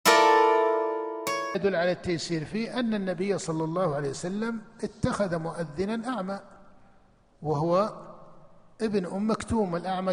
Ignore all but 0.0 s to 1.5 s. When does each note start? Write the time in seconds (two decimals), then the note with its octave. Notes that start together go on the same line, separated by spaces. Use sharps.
0.05 E4 F4 A4 A#4 D5
1.27 C#5